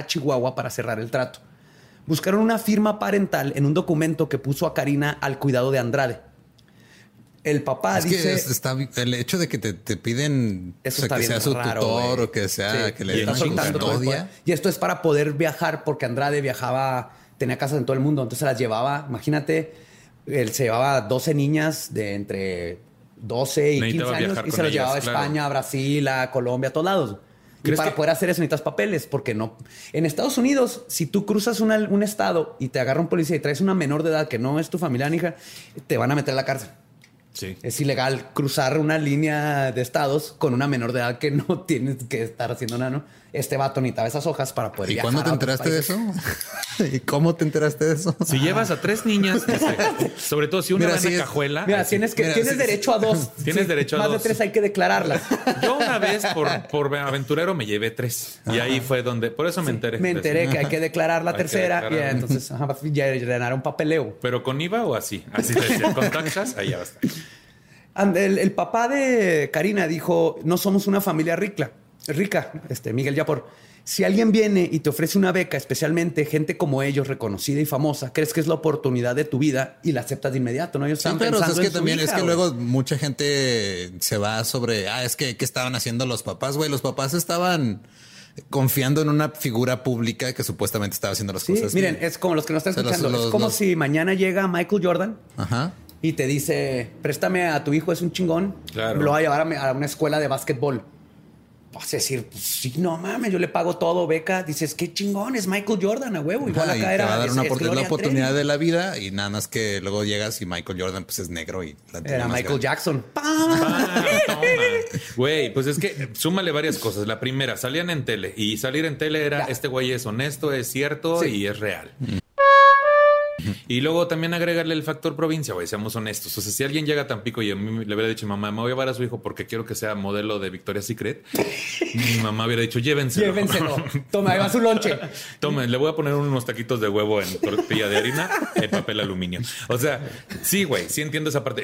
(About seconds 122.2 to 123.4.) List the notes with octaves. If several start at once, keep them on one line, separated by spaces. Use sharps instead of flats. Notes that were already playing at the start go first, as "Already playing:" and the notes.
C#5
D5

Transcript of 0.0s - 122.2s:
Chihuahua para cerrar el trato. Buscaron una firma parental en un documento que puso a Karina al cuidado de Andrade. El papá dice. está, el hecho de que te, piden que sea su tutor o que sea que le den custodia. Y esto es para poder viajar porque Andrade viajaba, tenía casas en todo el mundo, entonces las llevaba. Imagínate, él se llevaba 12 niñas de entre 12 y 15 años y se las llevaba a España, a Brasil, a Colombia, a todos lados. Y para poder hacer eso necesitas papeles, porque no. En Estados Unidos, si tú cruzas un estado y te agarra un policía y traes una menor de edad que no es tu familia, hija, te van a meter a la cárcel. Es ilegal cruzar una línea de estados con una menor de edad que no tienes que estar haciendo nada, ¿no? Este vato necesitaba esas hojas para poder ¿Y cuándo te enteraste de eso? ¿Y cómo te enteraste de eso? Si llevas a tres niñas, sobre todo si una va en cajuela. Mira, tienes que tienes derecho a dos. Tienes derecho a dos. Más de tres hay que declararlas. Yo una vez por, por aventurero me llevé tres y ahí fue donde, por eso me enteré. Me enteré que hay que declarar la tercera y entonces ya llenaron papeleo. Pero con IVA o así, así decía, con taxas, ahí ya va a estar. El, papá de Karina dijo, no somos una familia rica, rica, este, Miguel Yapor. Si alguien viene y te ofrece una beca, especialmente gente como ellos, reconocida y famosa, crees que es la oportunidad de tu vida y la aceptas de inmediato, ¿no? Ellos están pero es que también es que luego mucha gente se va sobre, ah, es que ¿qué estaban haciendo los papás, güey? Los papás estaban confiando en una figura pública que supuestamente estaba haciendo las cosas. Miren, es como los que nos están escuchando. es como si mañana llega Michael Jordan. Ajá y te dice, préstame a tu hijo, es un chingón, lo va a llevar a, una escuela de básquetbol. Vas a decir, pues sí, no mames, yo le pago todo, beca. Dices, qué chingón, es Michael Jordan a huevo. Igual acá era. Te va a dar una, oportunidad de la vida y nada más que luego llegas y Michael Jordan pues es negro y la Era Michael Jackson. Güey, pues es que súmale varias cosas. La primera, salían en tele y salir en tele era este güey es honesto, es cierto y es real.